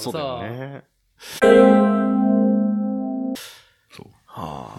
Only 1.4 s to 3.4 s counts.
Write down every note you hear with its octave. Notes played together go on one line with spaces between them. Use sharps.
G#3 A#3 C4 C5 E5 G5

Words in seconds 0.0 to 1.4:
そうだよね。